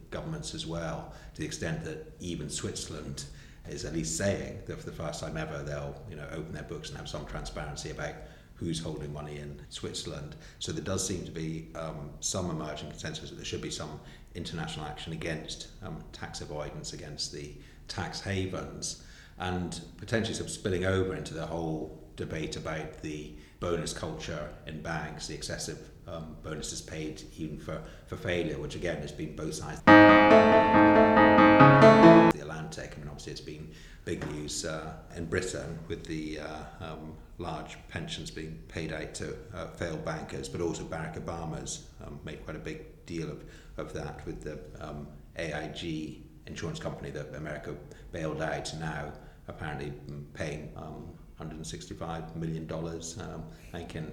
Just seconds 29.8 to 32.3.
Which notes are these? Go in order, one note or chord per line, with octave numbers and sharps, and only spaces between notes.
G#2
G#2
A3
A3
G#2
A3
G#2
G#2
C#3
A3
E3